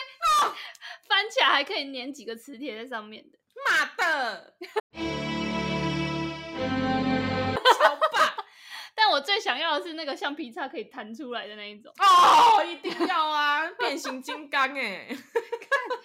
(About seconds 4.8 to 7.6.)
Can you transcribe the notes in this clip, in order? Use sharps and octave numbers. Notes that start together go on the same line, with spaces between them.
D2 D3 F#3 A3 E4
G1 F2 C#3 F#3 A3 C4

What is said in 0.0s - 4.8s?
哦，翻起来还可以粘几个磁铁在上面的。妈的，